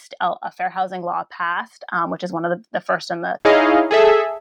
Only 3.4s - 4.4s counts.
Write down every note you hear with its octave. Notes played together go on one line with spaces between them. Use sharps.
D#4 E4 G#4 C#5 D#5 F5
G#4 A4 E5